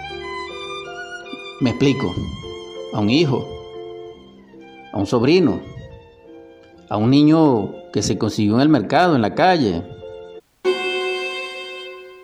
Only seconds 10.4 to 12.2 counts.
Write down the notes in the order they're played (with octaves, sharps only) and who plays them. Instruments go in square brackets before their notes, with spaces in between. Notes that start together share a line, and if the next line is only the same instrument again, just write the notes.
[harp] F#4 [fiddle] C5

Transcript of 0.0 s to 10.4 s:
Me explico. A un hijo, a un sobrino, a un niño que se consiguió en el mercado, en la calle,